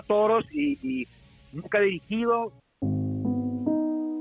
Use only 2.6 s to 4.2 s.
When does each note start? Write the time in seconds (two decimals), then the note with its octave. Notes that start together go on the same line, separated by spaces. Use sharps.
2.82 G#1
3.25 B3
3.66 D#4